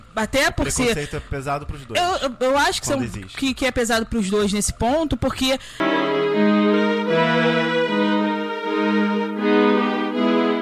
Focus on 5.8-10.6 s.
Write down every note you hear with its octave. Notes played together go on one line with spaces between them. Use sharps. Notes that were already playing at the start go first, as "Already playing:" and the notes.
Already playing: D#3 G3 C#4 E4
G#4
G#3 D#4
A#4
E3 A#3 E4 B4
G#3 D#4
A#4
G#3 D#4
G#3 B3 D#4 G#4
G4
G#3 B3 E4 G#4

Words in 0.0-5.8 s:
até por ser. Preconceito é pesado pros dois. Eu, eu, eu acho que, são, que, que é pesado pros dois nesse ponto, porque